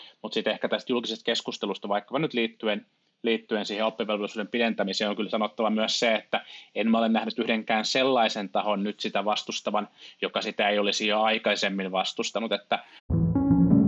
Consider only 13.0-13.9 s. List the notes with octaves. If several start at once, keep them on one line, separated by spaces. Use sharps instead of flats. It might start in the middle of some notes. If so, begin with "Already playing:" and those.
E2 G#2 E3
C#4
D1 A#2 F3 C#4
D3 G3 A3